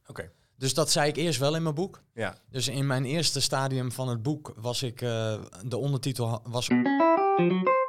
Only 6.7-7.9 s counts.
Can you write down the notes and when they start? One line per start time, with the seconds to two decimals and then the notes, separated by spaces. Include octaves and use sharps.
6.71 B2
6.86 C#4
7.00 E4
7.17 G4
7.39 F3
7.50 F#3
7.67 C5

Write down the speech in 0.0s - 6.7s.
Oké. Dus dat zei ik eerst wel in mijn boek. Ja, Dus in mijn eerste stadium van het boek was ik, eh, de ondertitel was